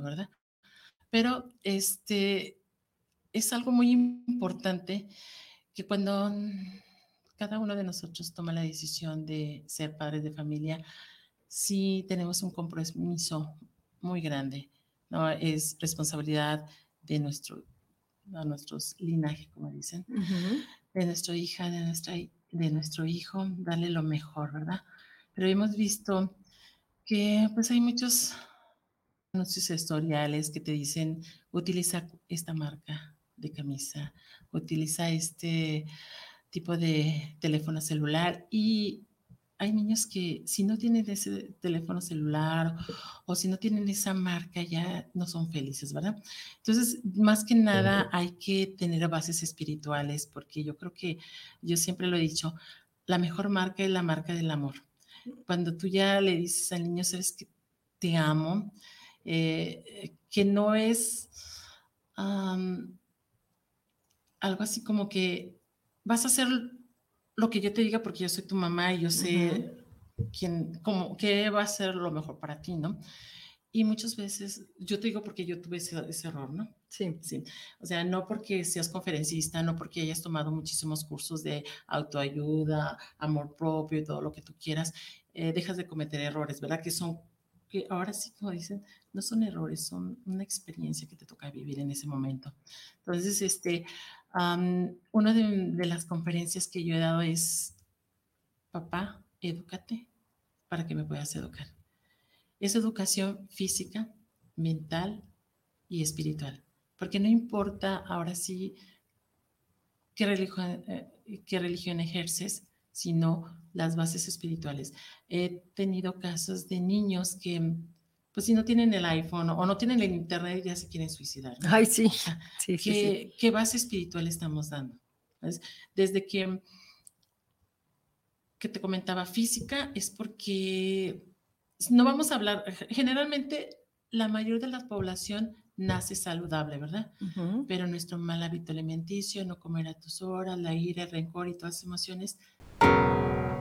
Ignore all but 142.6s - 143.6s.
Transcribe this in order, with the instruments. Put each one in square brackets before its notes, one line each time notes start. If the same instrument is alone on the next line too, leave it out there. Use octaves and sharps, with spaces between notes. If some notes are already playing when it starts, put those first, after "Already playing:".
[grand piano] E1 F#3 A#4 [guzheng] C#3 B3